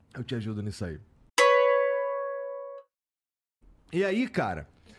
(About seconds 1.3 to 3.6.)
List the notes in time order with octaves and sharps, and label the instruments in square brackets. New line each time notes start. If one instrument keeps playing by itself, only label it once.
[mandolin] B4 C#5